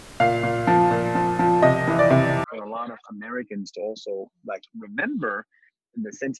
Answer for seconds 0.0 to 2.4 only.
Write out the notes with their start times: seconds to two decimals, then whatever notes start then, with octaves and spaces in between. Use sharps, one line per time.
0.20 A#2 F5
0.43 A#2
0.67 F3
0.91 A#2
1.15 F3
1.39 F3
1.62 C3 D#5
1.87 E3
1.99 D5
2.10 C3